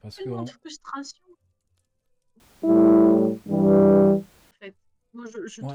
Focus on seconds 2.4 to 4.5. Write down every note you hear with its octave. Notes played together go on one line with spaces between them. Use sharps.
A2 G3 E4
G2 E3 G3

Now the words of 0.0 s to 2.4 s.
parce tellement frustration, en